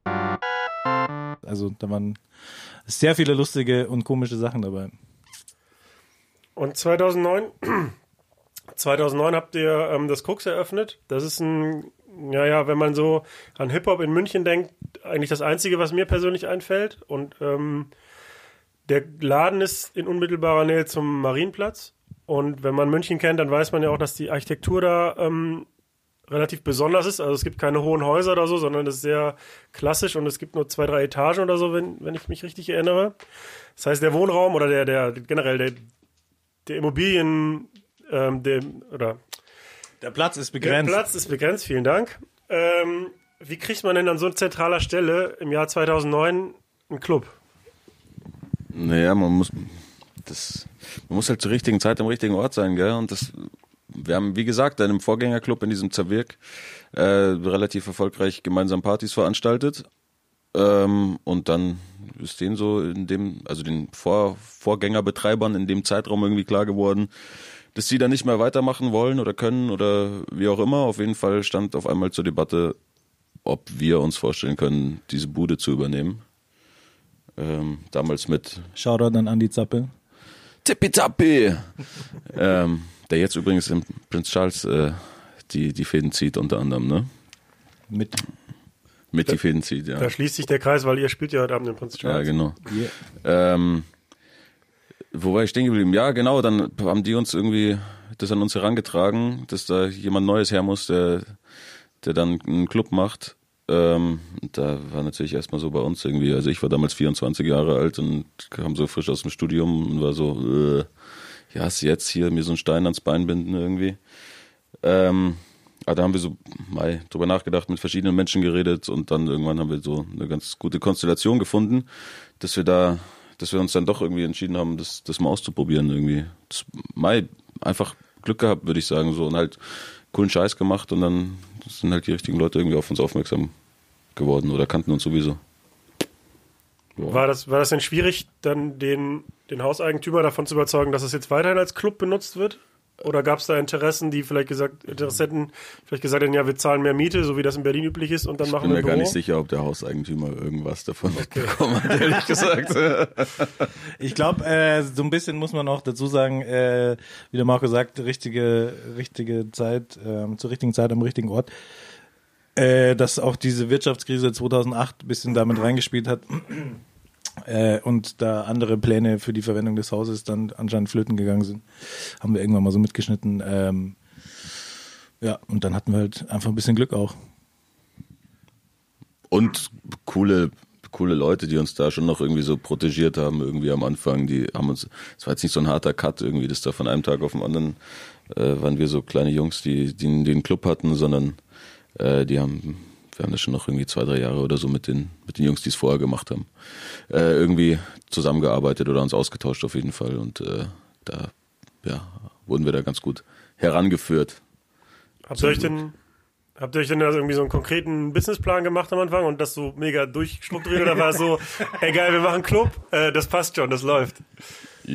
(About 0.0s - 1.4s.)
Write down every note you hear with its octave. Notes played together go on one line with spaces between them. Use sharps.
G2 F#3 D4 F4
B4 F#5 G#5 F6
E5
C3 C4 A4 F5 C6 E6
D3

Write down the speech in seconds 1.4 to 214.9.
Also da waren sehr viele lustige und komische Sachen dabei. Und 2009, 2009 habt ihr ähm, das Krux eröffnet. Das ist ein, ja, ja, wenn man so an Hip-Hop in München denkt, eigentlich das Einzige, was mir persönlich einfällt. Und ähm, der Laden ist in unmittelbarer Nähe zum Marienplatz. Und wenn man München kennt, dann weiß man ja auch, dass die Architektur da ähm, relativ besonders ist. Also es gibt keine hohen Häuser oder so, sondern es ist sehr klassisch und es gibt nur zwei, drei Etagen oder so, wenn, wenn ich mich richtig erinnere. Das heißt, der Wohnraum oder der, der generell der, der Immobilien, ähm, der, oder Der Platz ist der begrenzt. Platz ist begrenzt, vielen Dank. Ähm, wie kriegt man denn an so zentraler Stelle im Jahr 2009 einen Club? Naja, man muss, das, man muss halt zur richtigen Zeit am richtigen Ort sein, gell? Und das, wir haben, wie gesagt, in einem Vorgängerclub in diesem Zerwirk äh, relativ erfolgreich gemeinsam Partys veranstaltet. Ähm, und dann ist denen so in dem, also den Vor Vorgängerbetreibern in dem Zeitraum irgendwie klar geworden, dass sie da nicht mehr weitermachen wollen oder können oder wie auch immer. Auf jeden Fall stand auf einmal zur Debatte, ob wir uns vorstellen können, diese Bude zu übernehmen. Ähm, damals mit Shoutout an Andi Zappel. Tippitappi. ähm, der jetzt übrigens in Prince Charles äh, die, die Fäden zieht, unter anderem, ne? Mit Mit die Fäden zieht, ja. Da schließt sich der Kreis, weil ihr spielt ja heute Abend im Prinz Ja, Charles. genau. Ähm, wo war ich stehen geblieben? Ja, genau, dann haben die uns irgendwie das an uns herangetragen, dass da jemand Neues her muss, der, der dann einen Club macht. Ähm, da war natürlich erstmal so bei uns irgendwie, also ich war damals 24 Jahre alt und kam so frisch aus dem Studium und war so, äh, ja, ist jetzt hier mir so einen Stein ans Bein binden irgendwie. Ähm, aber da haben wir so mal drüber nachgedacht, mit verschiedenen Menschen geredet und dann irgendwann haben wir so eine ganz gute Konstellation gefunden, dass wir da, dass wir uns dann doch irgendwie entschieden haben, das, das mal auszuprobieren irgendwie. Das mal einfach Glück gehabt, würde ich sagen, so und halt coolen Scheiß gemacht und dann sind halt die richtigen Leute irgendwie auf uns aufmerksam geworden oder kannten uns sowieso. Ja. War das, war das denn schwierig, dann den, den Hauseigentümer davon zu überzeugen, dass es jetzt weiterhin als Club benutzt wird? Oder gab es da Interessen, die vielleicht gesagt, Interessenten vielleicht gesagt hätten, ja, wir zahlen mehr Miete, so wie das in Berlin üblich ist, und dann Ich machen bin wir mir ein gar Büro? nicht sicher, ob der Hauseigentümer irgendwas davon mitbekommen hat, ehrlich gesagt. Ich glaube, äh, so ein bisschen muss man auch dazu sagen, äh, wie der Marco sagt, richtige, richtige Zeit, ähm, zur richtigen Zeit am richtigen Ort. Äh, dass auch diese Wirtschaftskrise 2008 ein bisschen damit reingespielt hat äh, und da andere Pläne für die Verwendung des Hauses dann anscheinend flöten gegangen sind, haben wir irgendwann mal so mitgeschnitten. Ähm, ja, und dann hatten wir halt einfach ein bisschen Glück auch. Und coole, coole Leute, die uns da schon noch irgendwie so protegiert haben, irgendwie am Anfang. Die haben uns, es war jetzt nicht so ein harter Cut irgendwie, dass da von einem Tag auf den anderen äh, waren wir so kleine Jungs, die, die den Club hatten, sondern äh, die haben, wir haben das schon noch irgendwie zwei, drei Jahre oder so mit den, mit den Jungs, die es vorher gemacht haben, äh, irgendwie zusammengearbeitet oder uns ausgetauscht auf jeden Fall. Und äh, da, ja, wurden wir da ganz gut herangeführt. Habt ihr euch denn, habt ihr euch denn da irgendwie so einen konkreten Businessplan gemacht am Anfang und das so mega durchstrukturiert oder war es so, ey geil, wir machen Club, äh, das passt schon, das läuft.